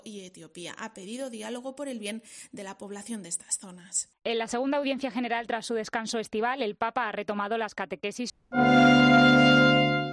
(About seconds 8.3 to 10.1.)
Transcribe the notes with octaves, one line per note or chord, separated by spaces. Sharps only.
D2 B3 C5 F5